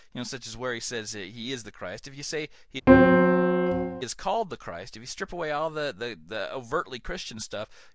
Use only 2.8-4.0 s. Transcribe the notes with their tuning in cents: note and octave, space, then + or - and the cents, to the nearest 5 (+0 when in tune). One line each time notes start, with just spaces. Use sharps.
F#3 -40 C4 +0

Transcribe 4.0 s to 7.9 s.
is called the Christ, if you strip away all the, the, the overtly Christian stuff,